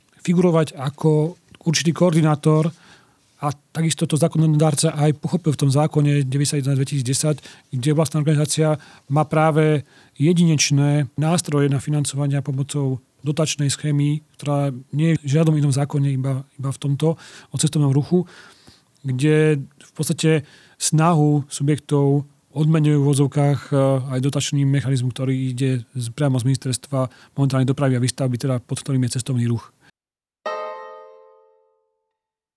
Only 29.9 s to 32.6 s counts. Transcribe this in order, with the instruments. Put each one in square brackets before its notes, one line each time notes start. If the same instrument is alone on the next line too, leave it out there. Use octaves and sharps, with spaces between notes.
[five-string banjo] A4 C5 D#5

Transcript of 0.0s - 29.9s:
figurovať ako určitý koordinátor a takisto to zákonodárca aj pochopil v tom zákone 91-2010, kde vlastná organizácia má práve jedinečné nástroje na financovanie pomocou dotačnej schémy, ktorá nie je v žiadnom inom zákone, iba, iba v tomto, o cestovnom ruchu, kde v podstate snahu subjektov odmenujú v vozovkách e, aj dotačný mechanizmus, ktorý ide priamo z ministerstva momentálnej dopravy a výstavby, teda pod ktorým je cestovný ruch.